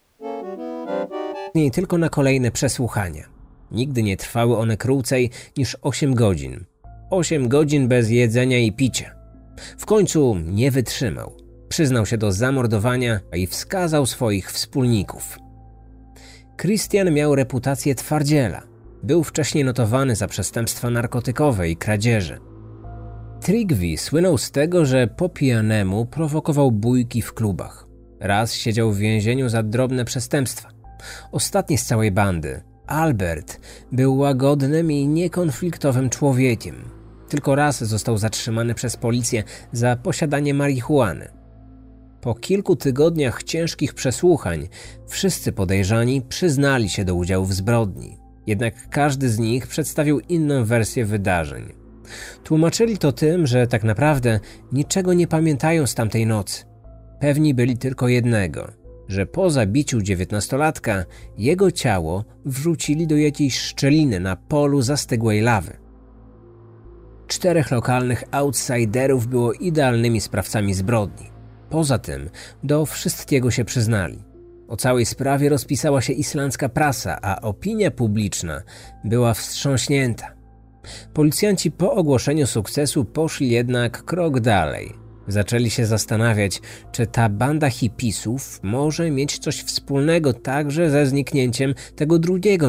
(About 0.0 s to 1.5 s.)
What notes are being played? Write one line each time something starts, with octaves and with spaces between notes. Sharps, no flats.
A#3 C#4 A4
G3 F#4
B3 E4
F3 G3 C4 D4 B4 F5
D#4 F#4 G4 D5
G4 D5 G#5 A5